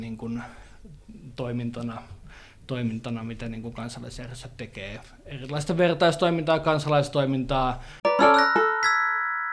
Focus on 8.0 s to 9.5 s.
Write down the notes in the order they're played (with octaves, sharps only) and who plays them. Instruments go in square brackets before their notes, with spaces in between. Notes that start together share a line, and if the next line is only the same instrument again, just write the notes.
[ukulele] B4 D5 [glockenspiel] A#5
[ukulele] C#4 A4 D5 [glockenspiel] B5 E6 F6
[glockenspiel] E6 F#6 A#6
[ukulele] A4
[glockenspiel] E6 G#6 B6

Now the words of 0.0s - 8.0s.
niin kuin toimintana, toimintana, mitä niin kuin kansalaisjärjestöt tekee. Erilaista vertaistoimintaa, kansalaistoimintaa,